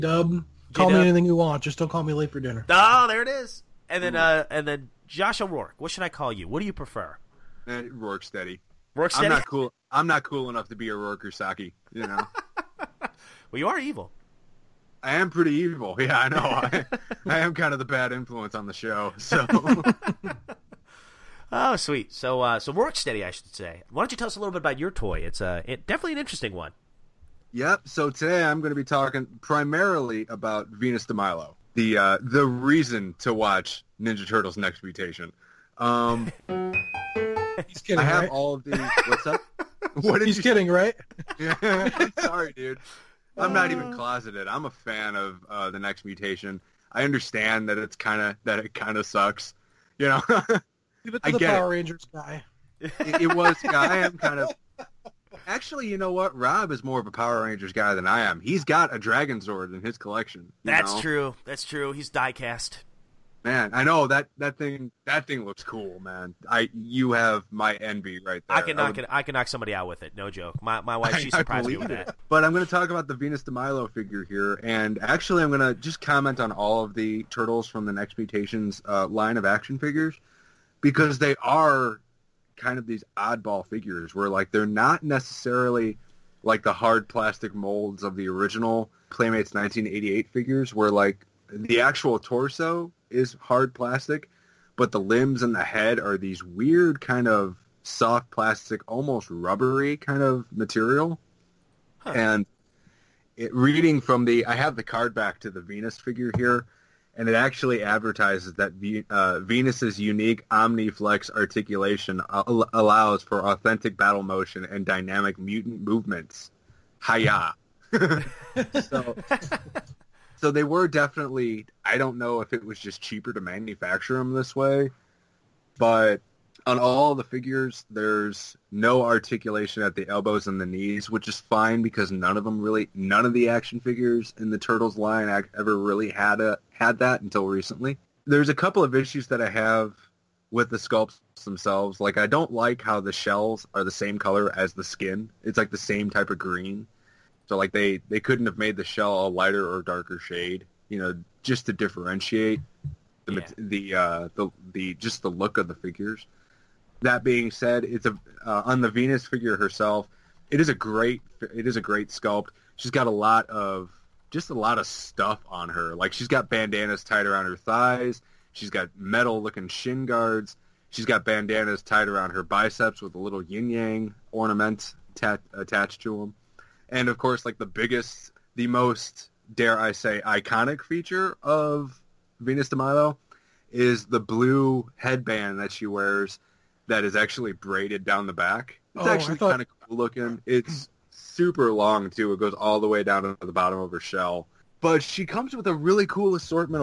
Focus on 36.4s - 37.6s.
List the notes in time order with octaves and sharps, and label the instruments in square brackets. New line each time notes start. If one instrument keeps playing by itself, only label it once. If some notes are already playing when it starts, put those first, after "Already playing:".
[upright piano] F#3
D#7
G5
A3
A4